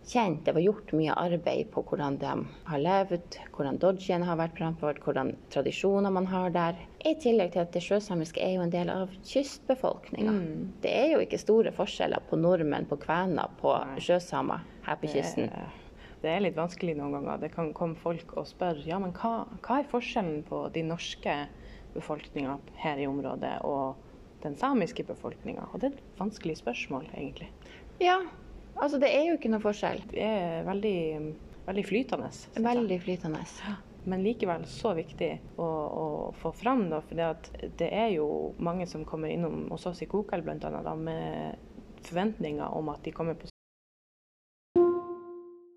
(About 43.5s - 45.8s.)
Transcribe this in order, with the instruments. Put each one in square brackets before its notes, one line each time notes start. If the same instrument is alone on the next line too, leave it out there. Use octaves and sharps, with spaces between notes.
[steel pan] F4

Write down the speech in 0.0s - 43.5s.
kjent. Det var gjort mye arbeid på hvordan de har levd, hvordan dodgien har vært framført, hvordan tradisjoner man har der. I tillegg til at det sjøsamiske er jo en del av kystbefolkninga. Det er jo ikke store forskjeller på nordmenn, på kvener, på sjøsamer her på kysten. Det er litt vanskelig noen ganger. Det kan komme folk og spørre ja, men hva, hva er forskjellen på de norske befolkninga her i området og den samiske befolkninga? Og det er et vanskelig spørsmål, egentlig. Ja, altså det er jo ikke noe forskjell. Det er veldig, veldig flytende. Veldig flytende. Men likevel så viktig å, å få fram, da, for det er jo mange som kommer innom hos oss i Kokal annet, med forventninger om at de kommer på